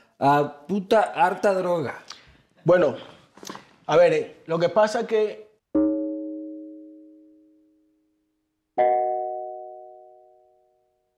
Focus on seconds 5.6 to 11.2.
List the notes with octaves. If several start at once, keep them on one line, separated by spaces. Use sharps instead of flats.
D#4 G#4 C#5
F#4 A#4 D#5 F#5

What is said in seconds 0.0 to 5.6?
a puta harta droga. Bueno, a ver, eh, lo que pasa es que